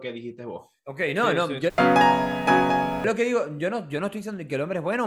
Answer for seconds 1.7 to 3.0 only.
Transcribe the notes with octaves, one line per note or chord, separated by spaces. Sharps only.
C#3 F#3 B3 F5
G#5
A#5
C#3 F#3 B3 G#5
G#5